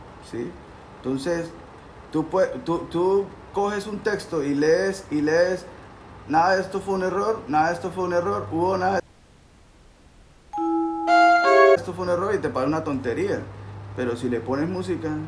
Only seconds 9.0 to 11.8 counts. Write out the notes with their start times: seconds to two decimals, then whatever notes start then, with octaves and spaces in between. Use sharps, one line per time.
10.53 E4 G#5
11.08 F5
11.45 G4 G#4 C#5 E5